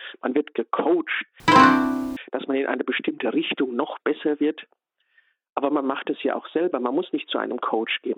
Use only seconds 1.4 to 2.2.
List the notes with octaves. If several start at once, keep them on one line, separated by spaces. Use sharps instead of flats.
C4 D4 E4 F#4 C5